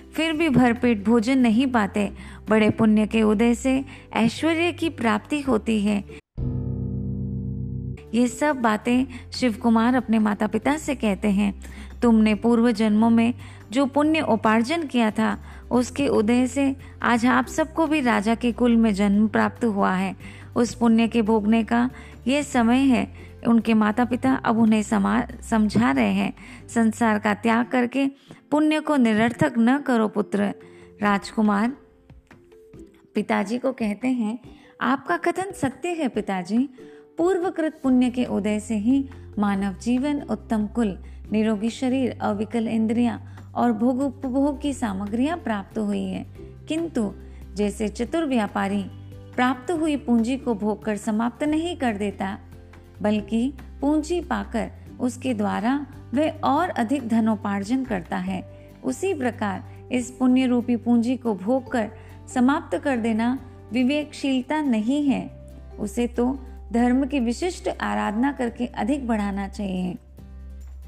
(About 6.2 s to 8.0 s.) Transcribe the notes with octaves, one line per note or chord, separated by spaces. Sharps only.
C2 G2 B2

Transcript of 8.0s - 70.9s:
ये सब बातें शिव कुमार अपने माता पिता से कहते हैं। तुमने पूर्व जन्मों में जो पुण्य उपार्जन किया था, उसके उदय से आज आप सबको भी राजा के कुल में जन्म प्राप्त हुआ है। उस पुण्य के भोगने का ये समय है। उनके माता पिता अब उन्हें समा, समझा रहे हैं। संसार का त्याग करके पुण्य को निरर्थक न करो पुत्र राजकुमार। पिताजी को कहते हैं, आपका कथन सत्य है पिताजी। पूर्वकृत पुण्य के उदय से ही मानव जीवन उत्तम कुल, निरोगी शरीर, अविकल इंद्रियाँ और भोग उपभोग की सामग्रियाँ प्राप्त हुई है। किंतु जैसे चतुर व्यापारी प्राप्त हुई पूंजी को भोग कर समाप्त नहीं कर देता, बल्कि पूंजी पाकर उसके द्वारा वह और अधिक धनोपार्जन करता है। उसी प्रकार इस पुण्य रूपी पूंजी को भोग कर समाप्त कर देना विवेकशीलता नहीं है। उसे तो धर्म की विशिष्ट आराधना करके अधिक बढ़ाना चाहिए।